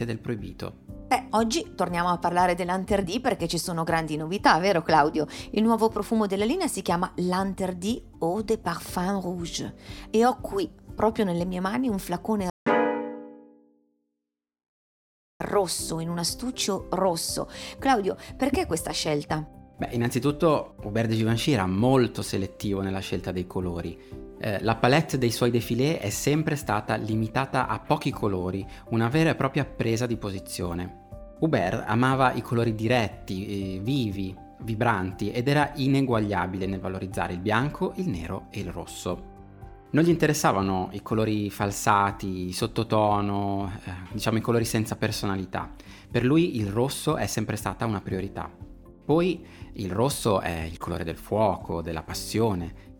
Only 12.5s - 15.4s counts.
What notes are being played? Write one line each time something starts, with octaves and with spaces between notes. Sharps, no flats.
A#3 D4 G#4 A#4 B4